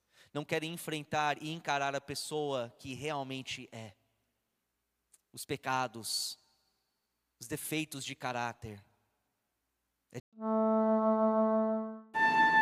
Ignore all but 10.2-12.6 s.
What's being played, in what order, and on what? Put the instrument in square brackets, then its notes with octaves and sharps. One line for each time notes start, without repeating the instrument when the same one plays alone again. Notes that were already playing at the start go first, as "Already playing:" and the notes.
[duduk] A3
[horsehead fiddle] A5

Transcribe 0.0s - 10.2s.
Não querem enfrentar e encarar a pessoa que realmente é. Os pecados, os defeitos de caráter. É